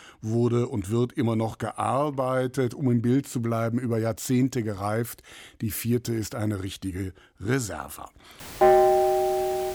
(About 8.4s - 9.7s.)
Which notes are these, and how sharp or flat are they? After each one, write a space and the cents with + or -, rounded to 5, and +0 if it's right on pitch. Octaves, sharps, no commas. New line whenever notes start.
F#4 +10 D#5 +0 G5 +0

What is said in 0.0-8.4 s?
wurde und wird immer noch gearbeitet, um im Bild zu bleiben, über Jahrzehnte gereift. Die vierte ist eine richtige Reserva.